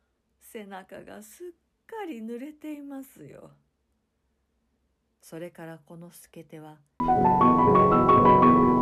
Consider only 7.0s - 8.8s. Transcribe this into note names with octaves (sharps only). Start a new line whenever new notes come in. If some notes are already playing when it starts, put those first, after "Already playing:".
Already playing: E2 B5
F#5
C#3 F#3 B3
A5
E2 C#6
B5
C#3 F#3 B3
C#6
E2 E6
C#6
C#3 F#3 B3
B5
E2 C#6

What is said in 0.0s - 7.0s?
背中がすっかり濡れていますよ」それからこの助手は